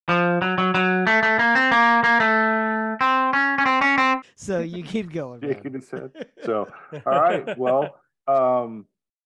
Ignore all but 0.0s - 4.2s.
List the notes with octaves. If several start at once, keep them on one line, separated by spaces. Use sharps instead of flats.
F3
F#3
F#3
F#3
A3
A3
A#3
C4
A#3
A#3
A3
C4
C#4
C#4
C4
C#4
C4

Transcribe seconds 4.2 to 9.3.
So you keep going. man. Shaking his head. So, all right. Well, um,